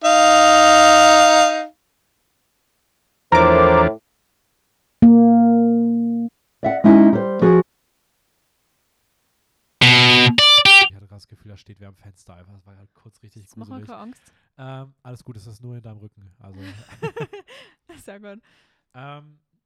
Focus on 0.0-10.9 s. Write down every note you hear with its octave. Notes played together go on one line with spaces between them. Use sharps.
D#4 F5
E2 A2 F3 D4 A#4 C5 D6
A#3
D5 E5 F#5
G#3 C#4 D#4 E4
G3 C5
F3 F#4 G#4
B2
D5
G4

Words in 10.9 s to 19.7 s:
Ich hatte gerade das Gefühl, da steht wer am Fenster. Einfach, das war halt kurz richtig das macht mir gruselig. keine Angst. Ähm, alles gut, es ist nur in deinem Rücken. Also, Sehr gut. ähm,